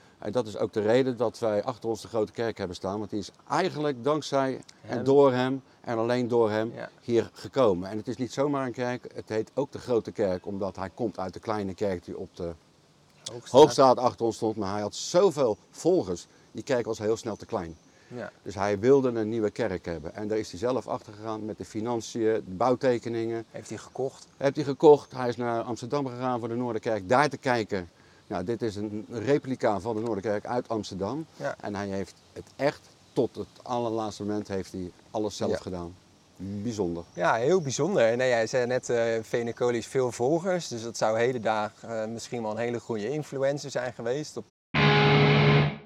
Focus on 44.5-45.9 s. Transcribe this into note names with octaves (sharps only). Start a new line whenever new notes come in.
D2 G#3